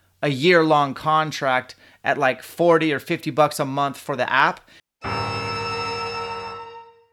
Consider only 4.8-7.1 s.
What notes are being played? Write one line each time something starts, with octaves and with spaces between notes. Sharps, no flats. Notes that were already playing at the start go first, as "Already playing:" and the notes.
A1 D2 G2 A#4 A#5 E6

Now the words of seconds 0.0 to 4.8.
a year long contract at like 40 or 50 bucks a month for the app